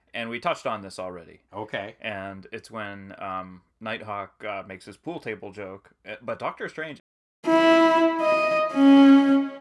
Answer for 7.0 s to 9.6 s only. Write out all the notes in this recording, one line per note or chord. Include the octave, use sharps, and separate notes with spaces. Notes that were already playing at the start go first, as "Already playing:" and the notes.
E4
D#5
C#4